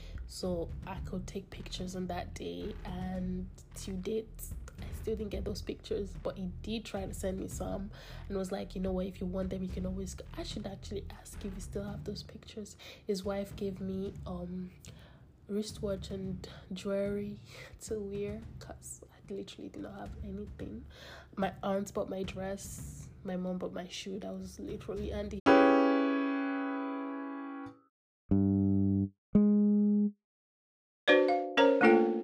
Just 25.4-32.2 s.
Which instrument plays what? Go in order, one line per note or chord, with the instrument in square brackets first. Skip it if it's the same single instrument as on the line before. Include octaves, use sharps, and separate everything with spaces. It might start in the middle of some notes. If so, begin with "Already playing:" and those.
[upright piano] C#4 E4 G4 G#4 B4
[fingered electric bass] G2
G#3
[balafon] D4 F#4 B4 C5 D5
F5
C#4 A#4 C5 C#5 A#5
A3 A#3 D4 F4 A4 G5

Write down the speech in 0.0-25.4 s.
so I could take pictures on that day. And to date, I still didn't get those pictures, but he did try to send me some and was like, you know what, if you want them, you can always. Go. I should actually ask if he still have those pictures. His wife gave me um wristwatch and jewelry to wear because I literally did not have anything. My aunt bought my dress my mom bought my shoe that was literally and the